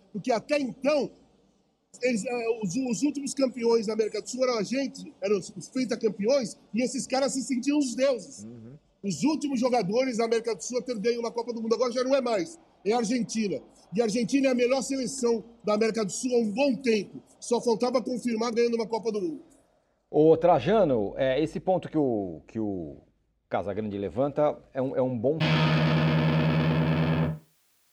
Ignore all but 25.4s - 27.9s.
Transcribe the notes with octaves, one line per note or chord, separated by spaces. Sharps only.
E2 D#3